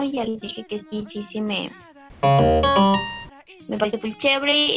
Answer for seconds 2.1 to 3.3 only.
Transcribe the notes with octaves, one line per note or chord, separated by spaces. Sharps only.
C#3
D#2
C#4
G3
A#5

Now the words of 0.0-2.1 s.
Ya les dije que sí, sí, sí, me,